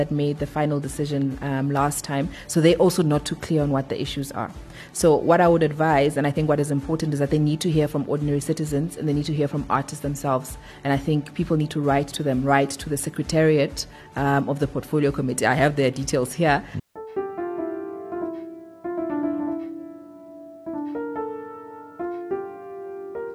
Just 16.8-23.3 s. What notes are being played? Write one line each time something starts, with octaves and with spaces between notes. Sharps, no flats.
A4
G4
F4
E4
F4
E4
F4
E4
D4
E4
D4
E4
E4
D4
A#4
A4
F4
G4
A#4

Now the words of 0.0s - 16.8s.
that made the final decision um, last time. So they're also not too clear on what the issues are. So what I would advise, and I think what is important, is that they need to hear from ordinary citizens and they need to hear from artists themselves. And I think people need to write to them, write to the secretariat um, of the portfolio committee. I have their details here.